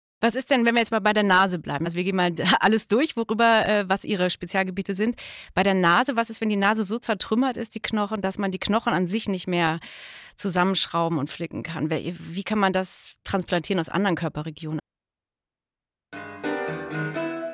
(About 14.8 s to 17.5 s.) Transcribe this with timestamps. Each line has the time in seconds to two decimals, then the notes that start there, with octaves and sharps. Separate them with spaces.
16.13 G2 G#3
16.44 B3 C4 D4 G4 A#4
16.68 E2 G3
16.90 D#3 F#3 G#3
17.14 B3 E4 E5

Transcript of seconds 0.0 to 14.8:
Was ist denn, wenn wir jetzt mal bei der Nase bleiben? Also wir gehen mal alles durch, worüber, äh, was Ihre Spezialgebiete sind. Bei der Nase, was ist, wenn die Nase so zertrümmert ist, die Knochen, dass man die Knochen an sich nicht mehr zusammenschrauben und flicken kann? Wie kann man das transplantieren aus anderen Körperregionen?